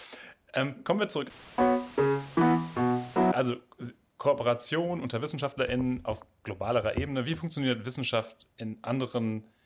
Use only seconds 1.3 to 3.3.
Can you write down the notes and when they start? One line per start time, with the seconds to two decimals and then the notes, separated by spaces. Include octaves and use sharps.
1.58 B3 F#4 C#5
1.98 C#3
2.37 E3 B3
2.76 B2
3.16 F#3 B3 E4